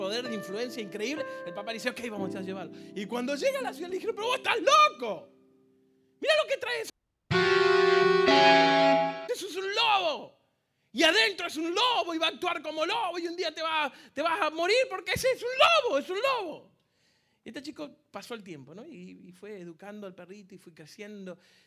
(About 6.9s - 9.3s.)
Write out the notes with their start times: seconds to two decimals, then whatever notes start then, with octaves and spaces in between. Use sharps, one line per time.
7.31 F3 F#4 G4
8.28 C#4 E5 G#5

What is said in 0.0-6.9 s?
poder de influencia increíble. El papá dice, ok, vamos a llevarlo. Y cuando llega a la ciudad le dijeron, pero vos estás loco. Mira lo que traes,